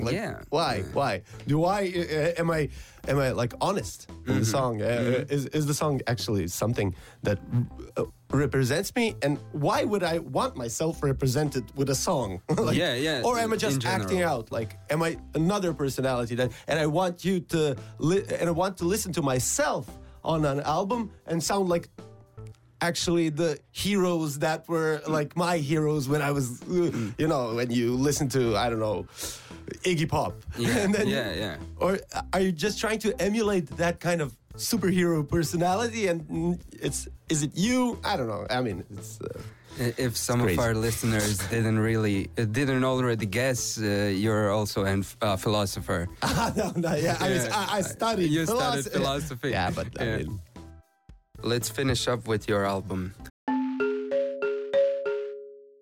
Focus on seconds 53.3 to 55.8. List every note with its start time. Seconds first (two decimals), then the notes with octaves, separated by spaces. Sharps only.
53.48 C4
53.80 G#4
54.11 C#5
54.42 G#4
54.74 C#5
55.06 G#4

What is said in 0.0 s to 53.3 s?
Like, Yeah. why? Why do I? Uh, am I? Am I like honest in Mm-hmm. the song? Uh, Is is the song actually something that uh, represents me? And why would I want myself represented with a song? Like, Yeah, yeah, Or am I just acting out? Like, am I another personality that? And I want you to, li- and I want to listen to myself on an album and sound like actually the heroes that were like my heroes when I was, uh, you know, when you listen to I don't know, Iggy Pop. Yeah, and then, yeah, yeah. Or are you just trying to emulate that kind of superhero personality? And mm, it's is it you? I don't know. I mean, it's. Uh, If some of our listeners didn't really uh, didn't already guess, uh, you're also a uh, philosopher. no, no, yeah, I, was, Yeah. I, I studied. You studied philosophy. philosophy. Yeah, but I Yeah. mean, Let's finish up with your album.